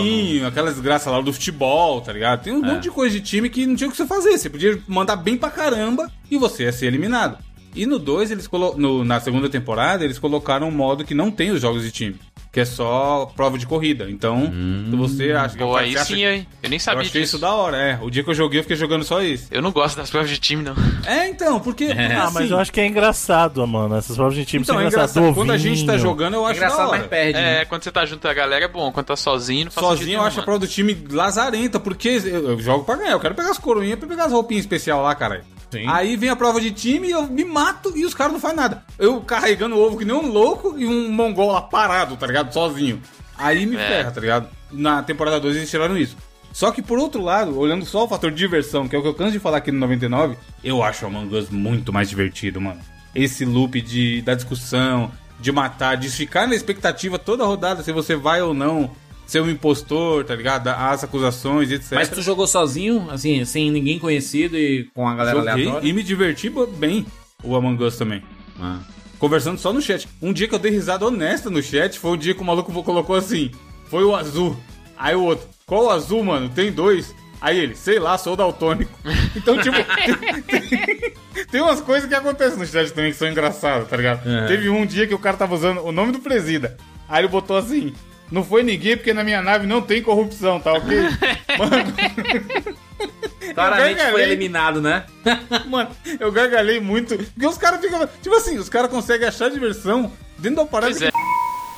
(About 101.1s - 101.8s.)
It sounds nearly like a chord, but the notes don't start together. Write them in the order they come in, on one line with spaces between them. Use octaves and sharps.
A#5 C#7 B5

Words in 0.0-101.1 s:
no- ovinho, aquela desgraça lá do futebol, tá ligado? Tem um É. monte de coisa de time que não tinha o que você fazer. Você podia mandar bem pra caramba e você ia ser eliminado. E no 2, eles colo... no- na segunda temporada, eles colocaram um modo que não tem os jogos de time. Que é só prova de corrida. Então, se você acha que Pô, aí você acha sim, que- hein? Eu nem Eu sabia achei disso. isso da hora, é. O dia que eu joguei, eu fiquei jogando só isso. Eu não gosto das provas de time, não. É, então, porque. porque, Ah, mas assim, eu acho que é engraçado, mano. Essas provas de time Então, são é engraçadas. engraçado. Do Quando a gente tá jogando, eu É acho da engraçado, hora. mas perde. né? É, quando você tá junto com a galera é bom. Quando tá sozinho, não faz Sozinho eu acho a nenhum, prova do time lazarenta, porque eu eu jogo pra ganhar. Eu quero pegar as coroinhas pra pegar as roupinhas especial lá, caralho. Sim. Aí vem a prova de time e eu me mato e os caras não fazem nada. Eu carregando o ovo que nem um louco e um mongol lá parado, tá ligado? Sozinho. Aí me É. ferra, tá ligado? Na temporada 2 eles tiraram isso. Só que por outro lado, olhando só o fator diversão, que é o que eu canso de falar aqui no 99, eu acho o Among Us muito mais divertido, mano. Esse loop de, da discussão, de matar, de ficar na expectativa toda rodada se você vai ou não ser um impostor, tá ligado? As acusações, etc. Mas tu jogou sozinho, assim, sem ninguém conhecido e com a galera Joguei aleatória? e me diverti bem o Among Us também. Ah. Conversando só no chat. Um dia que eu dei risada honesta no chat foi o dia que o maluco colocou assim: foi o azul. Aí o outro, qual o azul, mano? Tem dois. Aí ele, sei lá, sou daltônico. Então, tipo, tem, tem- umas coisas que acontecem no chat também que são engraçadas, tá ligado? É. Teve um dia que o cara tava usando o nome do presida. Aí ele botou assim: não foi ninguém porque na minha nave não tem corrupção, tá ok? Mano. Claramente foi eliminado, né? Mano, eu gargalhei muito. Porque os caras ficam. Tipo assim, os caras conseguem achar diversão dentro da parada Pois que é.